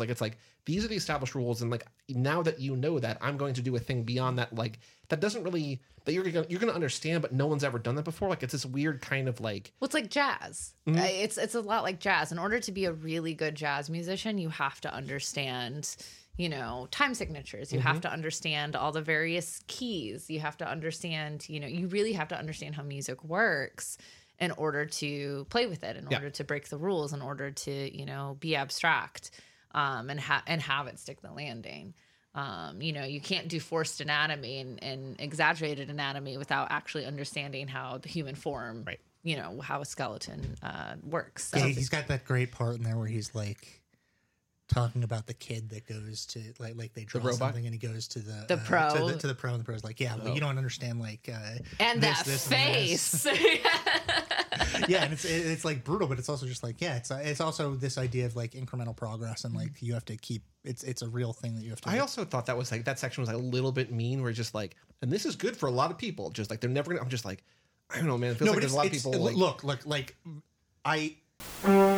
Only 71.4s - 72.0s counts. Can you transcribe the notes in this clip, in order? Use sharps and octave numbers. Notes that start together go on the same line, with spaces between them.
G3